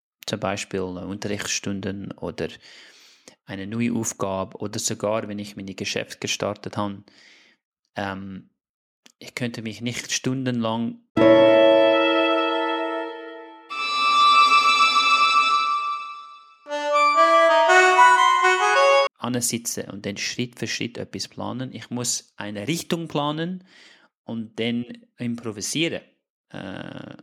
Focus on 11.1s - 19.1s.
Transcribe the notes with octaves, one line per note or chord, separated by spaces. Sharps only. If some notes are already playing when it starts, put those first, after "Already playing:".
E4 A4 A#4 C#5 E5
D6 E6
D4
D6
E4
D#4
F#4
B5
C6
F#4
G#4
C#5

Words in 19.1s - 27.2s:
ansitzen und dann Schritt für Schritt etwas planen. Ich muss eine Richtung planen und dann improvisieren. Äh,